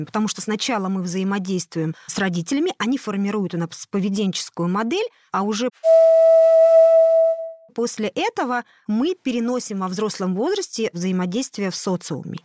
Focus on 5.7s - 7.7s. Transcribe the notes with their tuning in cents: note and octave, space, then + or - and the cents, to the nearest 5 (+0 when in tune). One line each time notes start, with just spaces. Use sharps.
E5 -15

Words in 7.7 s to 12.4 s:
после этого мы переносим во взрослом возрасте взаимодействие в социуме.